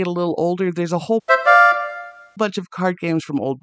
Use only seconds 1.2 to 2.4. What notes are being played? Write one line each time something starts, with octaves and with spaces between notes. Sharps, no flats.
C5 E5
D5 F5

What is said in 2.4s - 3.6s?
bunch of card games from Old